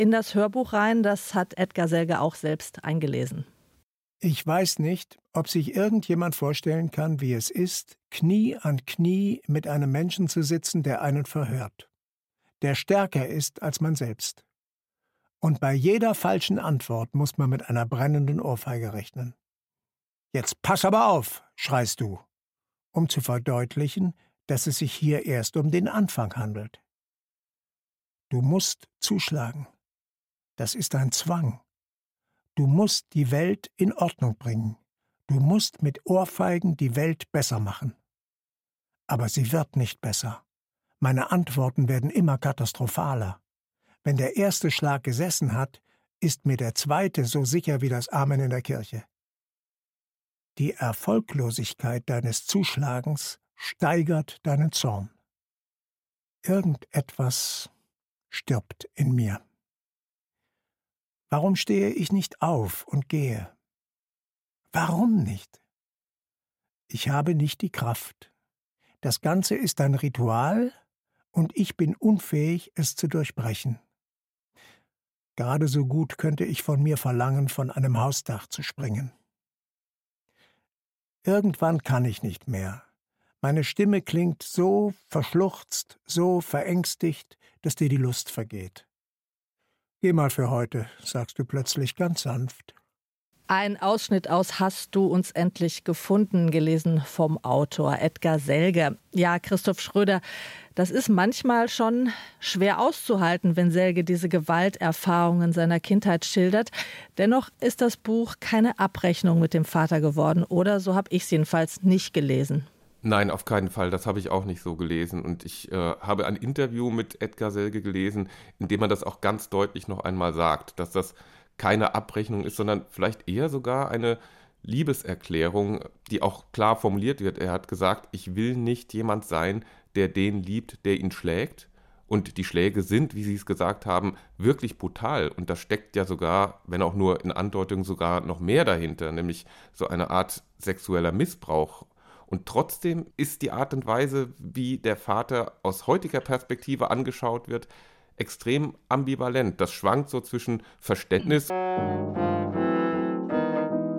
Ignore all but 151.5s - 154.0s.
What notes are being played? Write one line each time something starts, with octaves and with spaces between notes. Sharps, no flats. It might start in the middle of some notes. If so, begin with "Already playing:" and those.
Already playing: F#3
G2 D#3 G#3
G2 D#3 F3 G#3
E3 F#3 A3 C4 E4
F#3 A3 C4 E4
D#3 E3 G#3 B3 D#4
E3 G#3 B3 D#4